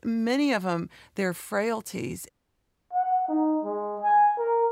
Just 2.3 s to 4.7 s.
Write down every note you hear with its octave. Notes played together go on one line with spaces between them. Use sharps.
F#5
D#4
G#3
G#5
A#4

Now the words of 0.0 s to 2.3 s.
many of them their frailties